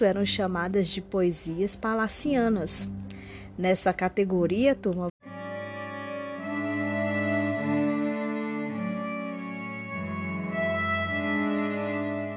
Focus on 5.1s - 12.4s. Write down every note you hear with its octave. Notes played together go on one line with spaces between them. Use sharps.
G#2 F#3 C#4 D5
G#2 G#3 D4 E5
D3 A3 D4
A2 F#3 C#4 D5
C#5
F#2 E3 G#3
E5
G#2 G#3 D4
E5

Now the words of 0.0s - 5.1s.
eram chamadas de poesias palacianas. Nessa categoria, turma,